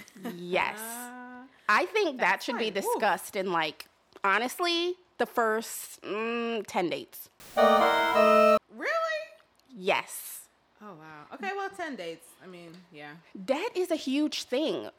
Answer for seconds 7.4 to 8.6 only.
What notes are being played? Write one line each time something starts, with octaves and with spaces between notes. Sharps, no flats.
A3 A#3 D5 D#5 F#5 G5
E4 A#4 F#5 C6
A3 D#5 E6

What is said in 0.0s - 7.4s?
Yes. I think that should be like, discussed in like, honestly, the first mm, 10 dates.